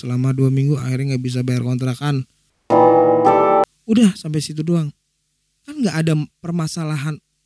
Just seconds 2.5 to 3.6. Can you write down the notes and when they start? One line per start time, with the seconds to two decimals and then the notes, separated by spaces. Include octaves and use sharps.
2.70 A#2 D#3 E3 A#3
3.25 G4 A4 D5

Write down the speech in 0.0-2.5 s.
selama dua minggu akhirnya nggak bisa bayar kontrakan.